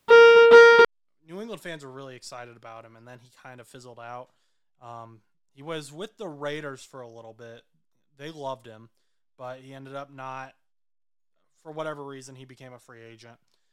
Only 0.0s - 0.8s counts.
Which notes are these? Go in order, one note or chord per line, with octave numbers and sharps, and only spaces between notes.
A#4
A#4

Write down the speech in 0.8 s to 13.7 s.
New England fans were really excited about him, and then he kind of fizzled out. Um, he was with the Raiders for a little bit. They loved him, but he ended up not, for whatever reason, he became a free agent.